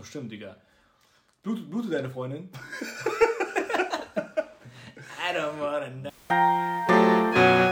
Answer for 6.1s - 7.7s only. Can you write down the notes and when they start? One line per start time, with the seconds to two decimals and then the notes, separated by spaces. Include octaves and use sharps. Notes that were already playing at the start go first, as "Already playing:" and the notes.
6.30 F3 F5 G5 A#5
6.89 F3 F#3 A3 G4 D5 C6
7.35 F#2 B2 F#3 G#5